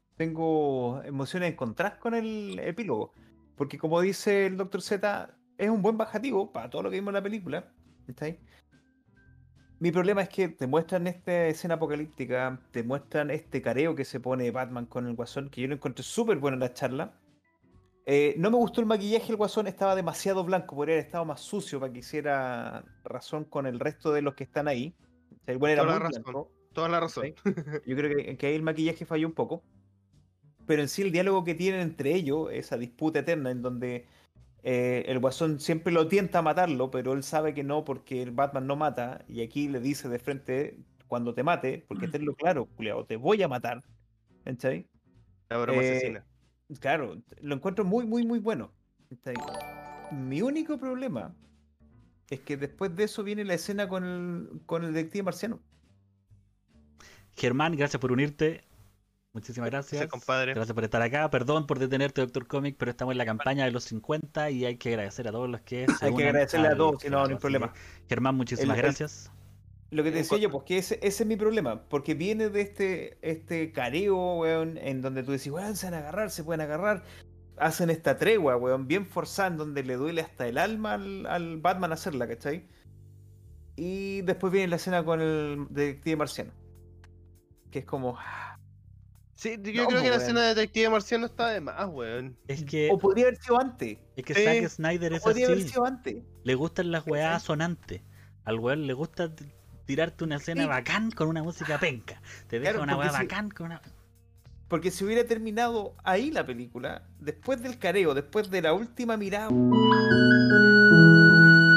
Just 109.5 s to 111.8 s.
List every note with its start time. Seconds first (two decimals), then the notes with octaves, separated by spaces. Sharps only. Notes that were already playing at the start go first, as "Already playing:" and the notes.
Already playing: B2
109.71 A3 B5
109.92 G#6
110.11 B2 F#6
110.31 G#6
110.50 G#3 F#6
110.91 E3
111.29 E3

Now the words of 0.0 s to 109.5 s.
tengo emociones encontradas con el epílogo. Porque como dice el Dr. Z, es un buen bajativo para todo lo que vimos en la película. ¿Está ahí? Mi problema es que te muestran esta escena apocalíptica, te muestran este careo que se pone Batman con el guasón, que yo lo encontré súper bueno en la charla. Eh, no me gustó el maquillaje, el guasón estaba demasiado blanco, podría haber estado más sucio para que hiciera razón con el resto de los que están ahí. O sea, el güey era Toda la razón. blanco. Toda la razón. Yo creo que, que ahí el maquillaje falló un poco. Pero en sí el diálogo que tienen entre ellos, esa disputa eterna en donde eh, el guasón siempre lo tienta a matarlo, pero él sabe que no porque el Batman no mata. Y aquí le dice de frente, cuando te mate, porque tenlo claro, culiao, te voy a matar. ¿Cachai? La broma Eh, asesina. Claro, lo encuentro muy, muy, muy bueno. Mi único problema es que después de eso viene la escena con el, con el detective marciano. Germán, gracias por unirte. Muchísimas gracias. Sí, compadre. Gracias por estar acá. Perdón por detenerte, Doctor Comic, pero estamos en la campaña de los 50 y hay que agradecer a todos los que se Hay que agradecerle a todos, si no, no hay problema. que, Germán, muchísimas El- el- gracias. Lo que te En decía yo, pues que ese, ese es mi problema, porque viene de este, este careo, weón, en donde tú decís, weón, se van a agarrar, se pueden agarrar, hacen esta tregua, weón, bien forzada, en donde le duele hasta el alma al, al Batman hacerla, ¿cachai? Y después viene la escena con el detective marciano, que es como, Sí, yo No, creo pues, que la weón. escena de Detective Marciano está de más, weón. Es que, o podría haber sido antes, es que Sí, Zack Snyder es podría haber así. sido antes. Le gustan las weas ¿Cachai? sonantes. Al weón le gusta tirarte una escena Sí. bacán con una música penca. Te deja Claro, una si- bacán con una. Porque si hubiera terminado ahí la película, después del careo, después de la última mirada,